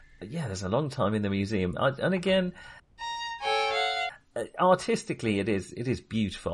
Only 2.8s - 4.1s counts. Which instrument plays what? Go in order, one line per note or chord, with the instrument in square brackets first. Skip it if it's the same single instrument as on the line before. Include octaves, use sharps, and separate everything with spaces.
[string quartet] A#5
A4 C#5 G5 G#5
F5 F#5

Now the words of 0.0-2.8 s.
yeah, there's a long time in the museum, I, and again,